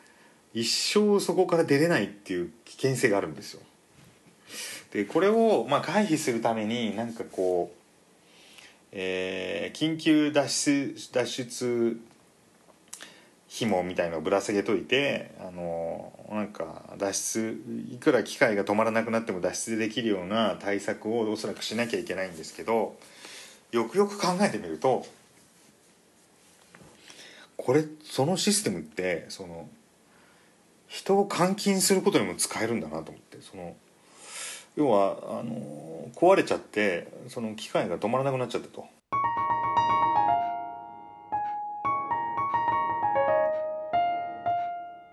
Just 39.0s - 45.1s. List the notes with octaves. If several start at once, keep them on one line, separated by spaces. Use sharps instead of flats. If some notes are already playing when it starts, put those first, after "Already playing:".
C#6
A#5
C#6
A#5
C#6
A#5
C#6
A#5
G#5
F5
G#5
C#6
A#5
C#6
A#5
A#5
C#6
A#5
G#5
C#5
D#5
F5
F5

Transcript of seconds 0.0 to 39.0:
一生そこから出れないっていう危険性があるんですよ。でこれをまあ回避するためになんかこう、えー、緊急脱出脱出紐みたいのをぶら下げといてあのなんか脱出いくら機械が止まらなくなっても脱出できるような対策をおそらくしなきゃいけないんですけどよくよく考えてみるとこれそのシステムってその人を監禁することにも使えるんだなと思ってその要はあの壊れちゃってその機械が止まらなくなっちゃったと。